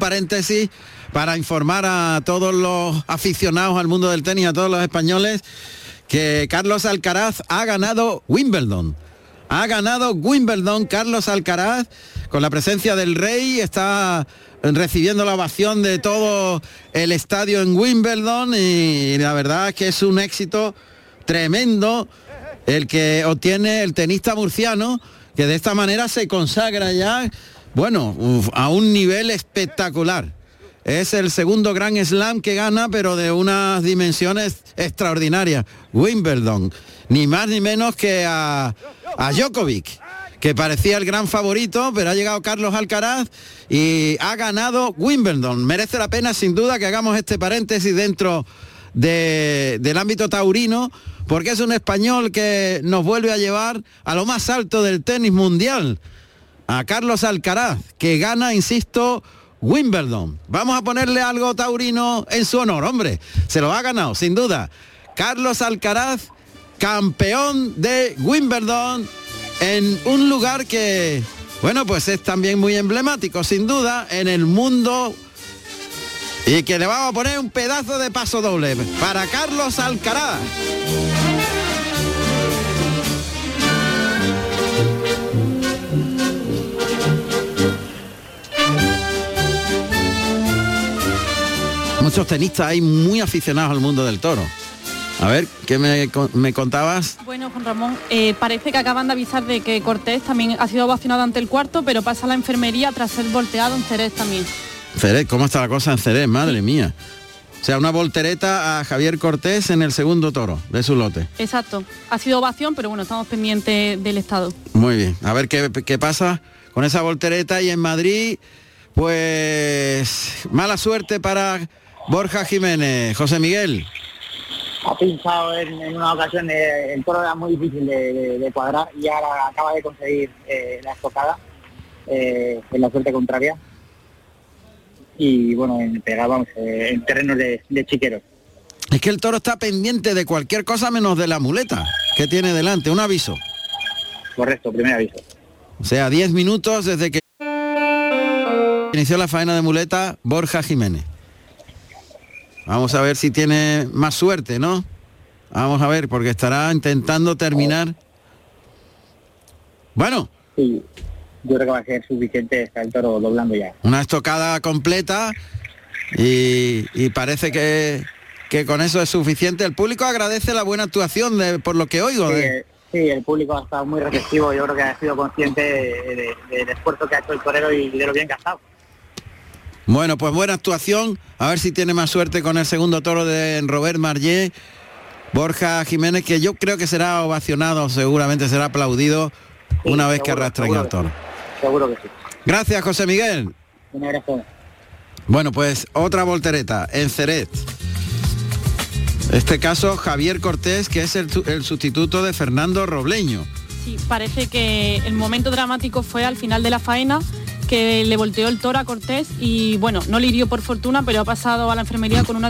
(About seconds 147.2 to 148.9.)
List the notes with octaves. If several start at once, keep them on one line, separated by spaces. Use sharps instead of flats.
D4
D4
C4
A#3